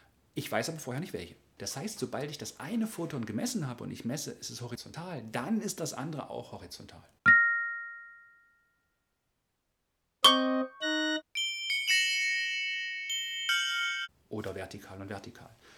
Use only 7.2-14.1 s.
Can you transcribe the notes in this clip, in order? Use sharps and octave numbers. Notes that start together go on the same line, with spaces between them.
F6 A#6
C4 D#5 C#6 G6 G7
D#4 F#6 A#6
D7 G7
C#7
A#6 C#7 E7 F#7
G7
F6 G6 C#7 F#7